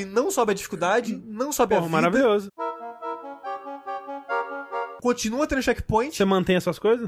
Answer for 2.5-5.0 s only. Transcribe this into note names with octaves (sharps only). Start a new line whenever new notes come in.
E4 A#4 E5
A#3
E4 A#4 E5
C#4
G4 C#5 G5
C#4
G4 C#5 G5
C#4
G4 A#4 C#5 F5
C#4
G4 A#4 C#5 F5